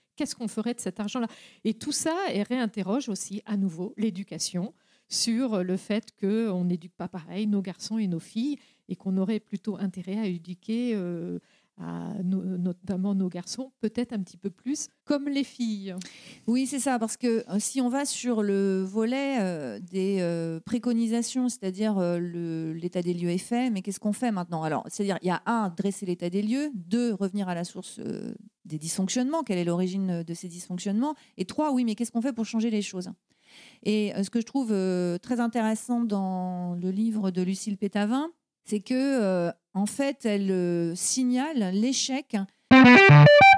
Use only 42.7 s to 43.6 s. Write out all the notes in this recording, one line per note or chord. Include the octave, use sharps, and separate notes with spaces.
C4
B3
G4
D3
D5
G5